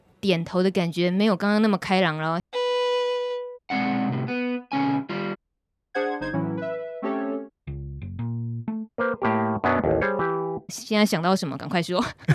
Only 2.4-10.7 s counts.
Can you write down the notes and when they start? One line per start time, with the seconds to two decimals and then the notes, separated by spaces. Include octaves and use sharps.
2.53 B4
3.70 B1 G#3 C4 D4 F#5
4.09 A2 C3
4.28 B3
4.72 B1 D3 C#4 G#5
5.09 G3 F4
5.94 D4 G#4 C5 F#5 G#6
6.20 G1 D#4 C5 G#6
6.33 A2 E3 F#3 C#4 E4
6.57 B4 E5
7.02 A3 C4 C#4 G4 A4 C#5
7.67 C#2
8.02 F#1
8.19 A#2
8.68 A3
8.98 A#3 B4 C5
9.22 A2 A#3 G4
9.64 F#2 B2 F#3 B3 C#4 D4
9.84 A1 D#2
10.01 G3 G#4 C5 C#5
10.19 E3 G4